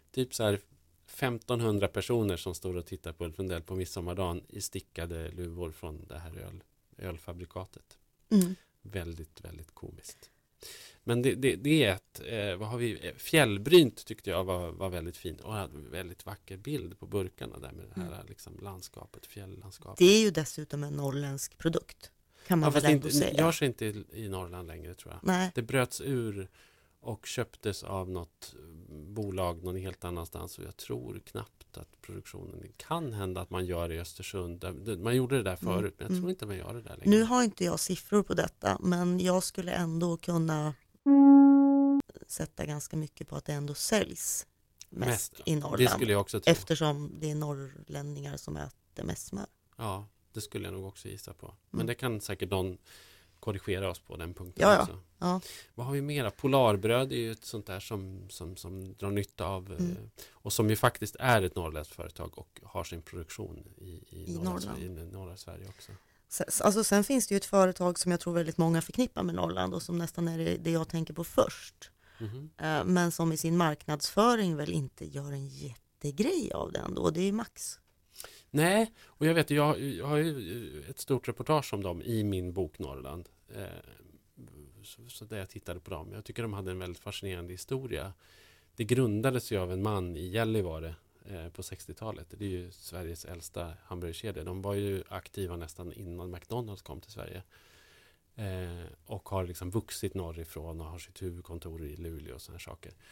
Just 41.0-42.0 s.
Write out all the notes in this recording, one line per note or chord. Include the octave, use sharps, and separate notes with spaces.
C#4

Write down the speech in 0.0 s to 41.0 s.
Typ så här 1500 personer som står och tittar på Ulf Lundell på midsommardagen i stickade luvor från det här öl, ölfabrikatet. Mm. Väldigt, väldigt komiskt. Men det, det, det är ett, eh, vad har vi, Eh, fjällbrynt tyckte jag var, var väldigt fint och hade en väldigt vacker bild på burkarna där med det här liksom, landskapet, fjälllandskapet. Det är ju dessutom en norrländsk produkt. Kan man Ja, väl ändå inte, säga. görs inte i, i Norrland längre tror jag. Nej, Det bröts ur och köptes av något bolag någon helt annanstans och jag tror knappt att produktionen, det kan hända att man gör det i Östersund. Man gjorde det där förut men jag tror mm. inte man gör det där längre. nu har inte jag siffror på detta men jag skulle ändå kunna